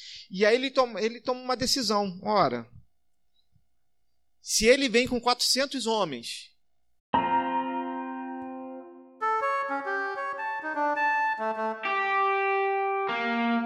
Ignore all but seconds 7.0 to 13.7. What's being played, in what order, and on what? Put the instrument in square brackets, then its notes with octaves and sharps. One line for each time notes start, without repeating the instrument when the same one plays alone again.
[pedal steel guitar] C4 F4 [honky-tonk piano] A#5
[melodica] A4
C#5
C#4
G4
C#5
A5
D#4
D4
A5
A3
A3
[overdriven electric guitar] G4
A#3